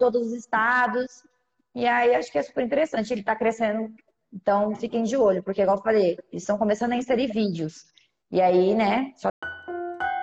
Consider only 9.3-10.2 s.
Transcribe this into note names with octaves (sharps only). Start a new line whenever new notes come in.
F#6
F4
F#5 G5 F#6 G6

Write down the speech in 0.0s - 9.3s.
todos os estados. E aí acho que é super interessante. Ele está crescendo. Então fiquem de olho, porque, igual eu falei, eles estão começando a inserir vídeos. E aí, né, só